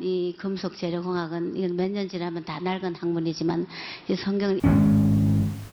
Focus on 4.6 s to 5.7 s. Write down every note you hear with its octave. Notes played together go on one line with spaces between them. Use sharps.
G#1 A2 C#4